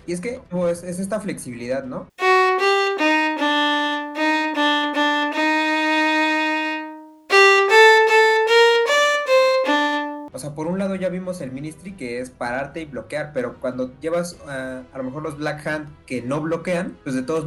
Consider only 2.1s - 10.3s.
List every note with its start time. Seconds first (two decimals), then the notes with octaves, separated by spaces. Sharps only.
2.21 F#4
2.60 G4
2.99 D#4
3.39 D4
4.17 D#4
4.56 D4
4.95 D4
5.34 D#4
7.31 G4
7.70 A4
8.09 A4
8.48 A#4
8.87 D5
9.27 C5
9.66 D4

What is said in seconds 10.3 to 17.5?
O sea, por un lado ya vimos el Ministry que es pararte y bloquear, pero cuando llevas ah, a lo mejor los Black Hand que no bloquean, pues de todos